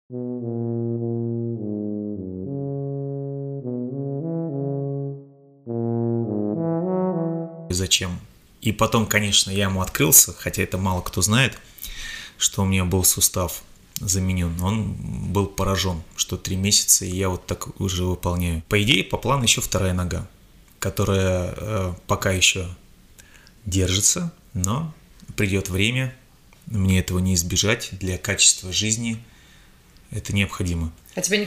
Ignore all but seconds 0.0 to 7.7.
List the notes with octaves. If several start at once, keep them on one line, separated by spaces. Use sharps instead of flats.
B2
A#2
A#2
G#2
F#2
C#3
B2
C#3
E3
C#3
A#2
G#2
E3
F#3
E3